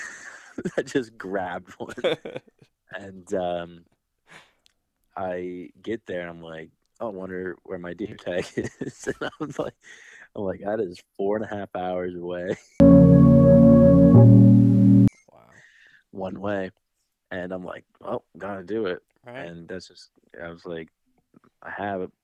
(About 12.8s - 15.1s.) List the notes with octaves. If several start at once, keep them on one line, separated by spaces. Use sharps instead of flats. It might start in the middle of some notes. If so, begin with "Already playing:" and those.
Already playing: E2 C#3 F3 A#3 C#4 C#5
A#2 G3 C#4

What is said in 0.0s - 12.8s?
I just grabbed one, and um, I get there I'm like, oh, I wonder where my deer tag is, and I'm like I'm like, that is four and a half hours away.